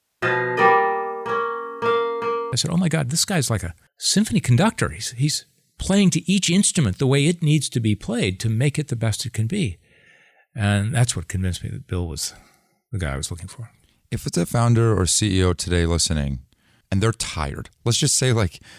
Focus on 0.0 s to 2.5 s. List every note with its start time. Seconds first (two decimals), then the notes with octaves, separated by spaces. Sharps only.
0.22 B2 F3 D#5 F5
0.57 G3 A#3 D5 D#5
1.26 A#3 C#4
1.82 A#3 F5
2.22 A#3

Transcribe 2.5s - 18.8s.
I said, oh my God, this guy's like a symphony conductor. He's, he's playing to each instrument the way it needs to be played to make it the best it can be. And that's what convinced me that Bill was the guy I was looking for. If it's a founder or CEO today listening and they're tired, let's just say, like,